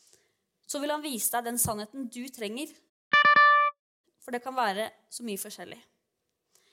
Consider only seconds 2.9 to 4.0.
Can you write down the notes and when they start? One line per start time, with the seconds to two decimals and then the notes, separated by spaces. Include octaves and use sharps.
3.13 D5
3.25 D5
3.36 D5